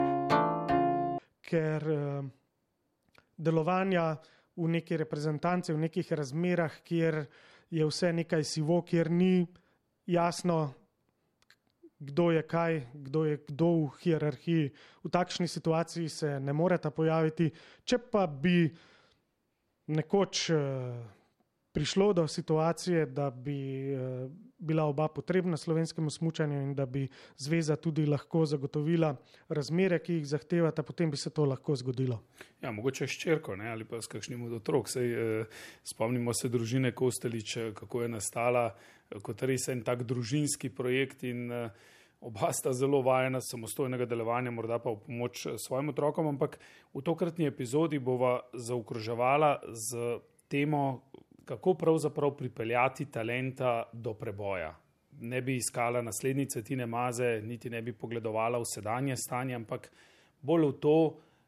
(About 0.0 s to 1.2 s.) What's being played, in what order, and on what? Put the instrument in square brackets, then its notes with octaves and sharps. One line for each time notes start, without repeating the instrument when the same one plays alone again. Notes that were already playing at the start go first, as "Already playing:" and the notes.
Already playing: [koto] C#3 [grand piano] F4
[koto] E3 A3 D4
[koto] C#3 [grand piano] F4